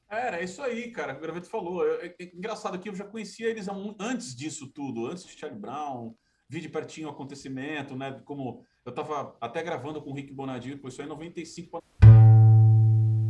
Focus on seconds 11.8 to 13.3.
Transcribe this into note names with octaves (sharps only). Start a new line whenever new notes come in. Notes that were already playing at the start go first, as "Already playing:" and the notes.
A2